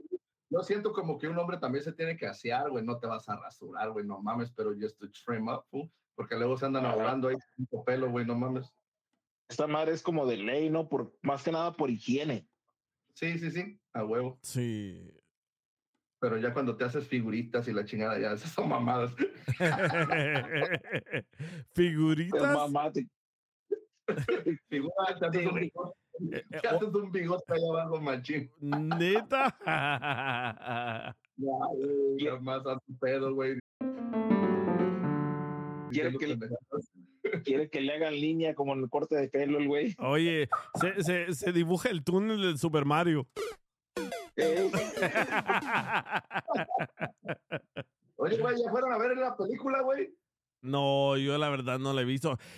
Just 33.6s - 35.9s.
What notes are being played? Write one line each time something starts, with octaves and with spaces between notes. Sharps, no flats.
C4
A#3
A3
G3
F#3
F#3
F3
F#3
D3